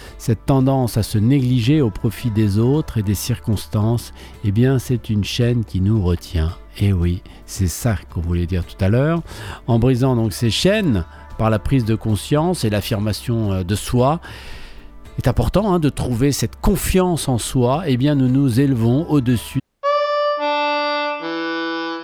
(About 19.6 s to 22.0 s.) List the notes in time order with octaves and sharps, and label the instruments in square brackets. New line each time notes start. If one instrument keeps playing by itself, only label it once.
[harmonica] D5
D4
E3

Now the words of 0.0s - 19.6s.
cette tendance à se négliger au profit des autres et des circonstances, eh bien c'est une chaîne qui nous retient. Et oui, c'est ça qu'on voulait dire tout à l'heure. En brisant donc ces chaînes, par la prise de conscience et l'affirmation euh, de soi. est important hein, de trouver cette confiance en soi, eh bien nous nous élevons au-dessus